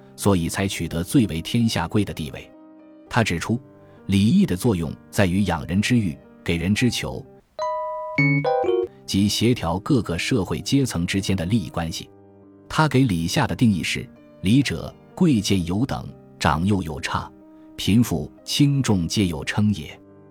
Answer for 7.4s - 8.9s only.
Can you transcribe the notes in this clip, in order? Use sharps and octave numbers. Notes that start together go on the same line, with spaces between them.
D#5 B5
D3 C#4 C#7
B4 C5 D#5 G5
F4 F#4 A#4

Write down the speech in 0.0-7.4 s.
所以才取得最为天下贵的地位。他指出，礼义的作用在于养人之欲，给人之求。